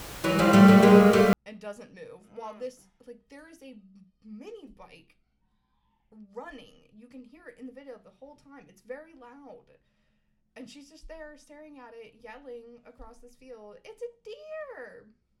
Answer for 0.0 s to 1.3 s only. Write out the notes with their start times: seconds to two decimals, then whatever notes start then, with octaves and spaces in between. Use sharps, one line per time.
0.24 E3 F#3
0.39 F3 G3
0.53 G3 A3
0.68 G3 A3
0.83 G#3 A#3
1.13 G3 A3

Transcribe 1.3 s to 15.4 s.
and doesn't move. While Mm. this, like, there is a mini bike running. You can hear it in the video the whole time. It's very loud. And she's just there staring at it, yelling across this field, It's a deer!